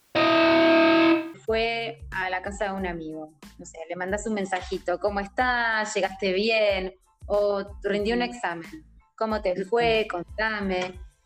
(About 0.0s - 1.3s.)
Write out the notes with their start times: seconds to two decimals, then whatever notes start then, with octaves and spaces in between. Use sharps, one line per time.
0.16 E4 D#5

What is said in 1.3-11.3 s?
fue a la casa de un amigo, no sé, le mandas un mensajito, ¿cómo estás? ¿Llegaste bien? ¿O rindió un examen? ¿Cómo te fue? Contame